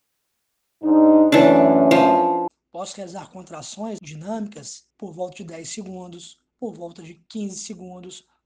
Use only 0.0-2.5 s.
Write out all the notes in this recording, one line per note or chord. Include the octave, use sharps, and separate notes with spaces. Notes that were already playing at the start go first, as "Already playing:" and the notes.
G#2 D4 D#4
F#2 E3 A3 C#4 D4
F3